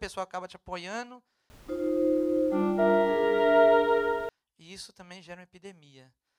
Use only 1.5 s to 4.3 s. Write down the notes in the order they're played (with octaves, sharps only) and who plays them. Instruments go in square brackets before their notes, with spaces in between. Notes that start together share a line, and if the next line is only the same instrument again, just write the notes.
[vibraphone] D#4 F4 C5
[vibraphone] G3 F4 [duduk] D4
[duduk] A#4 [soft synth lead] E5
[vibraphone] D4 G#4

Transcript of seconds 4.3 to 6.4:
e isso também gera uma epidemia